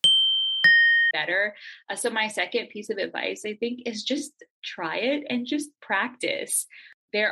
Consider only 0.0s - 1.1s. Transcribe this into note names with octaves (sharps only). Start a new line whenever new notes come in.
G7
A#6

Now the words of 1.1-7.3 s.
better. Uh, so my second piece of advice I think is just try it and just practice there